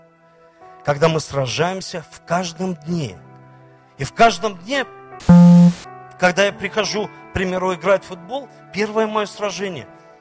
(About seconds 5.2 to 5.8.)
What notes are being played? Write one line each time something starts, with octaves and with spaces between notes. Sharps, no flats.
F3